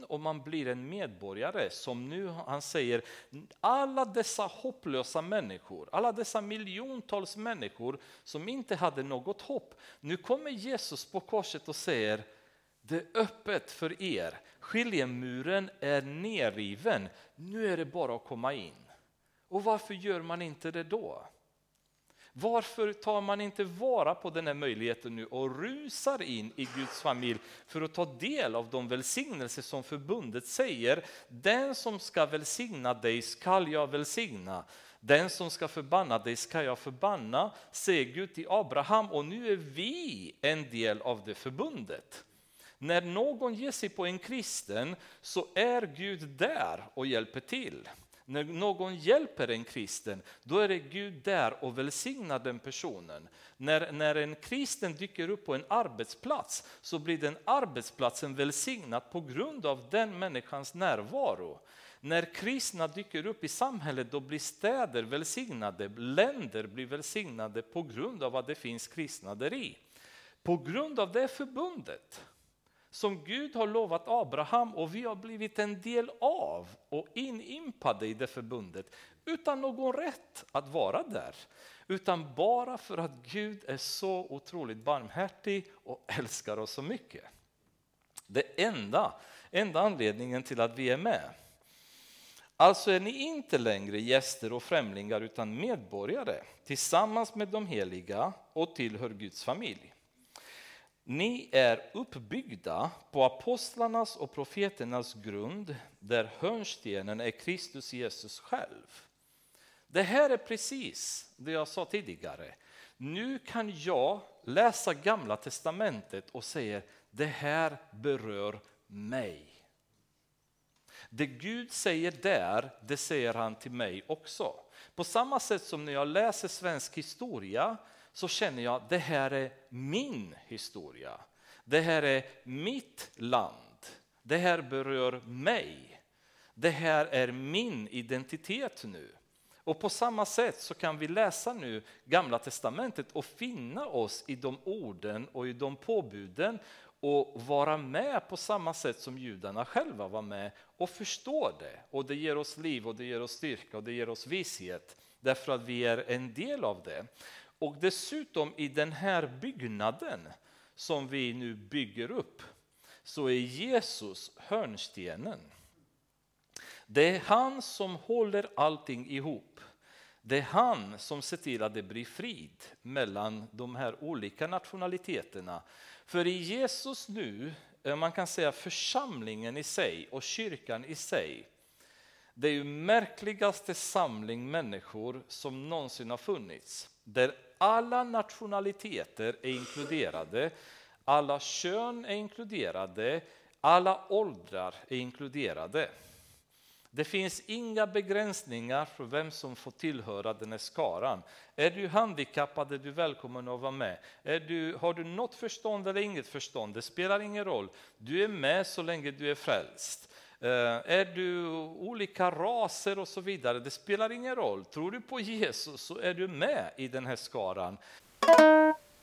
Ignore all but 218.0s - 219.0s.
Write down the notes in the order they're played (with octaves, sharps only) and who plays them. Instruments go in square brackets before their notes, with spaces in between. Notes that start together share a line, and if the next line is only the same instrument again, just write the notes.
[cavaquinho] C#5
E4
B4
D#4